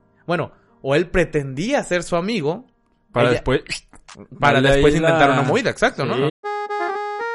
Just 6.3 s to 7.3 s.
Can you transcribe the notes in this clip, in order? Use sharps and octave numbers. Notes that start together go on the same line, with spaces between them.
G#4
G#4
F4
G4
G#4
A#4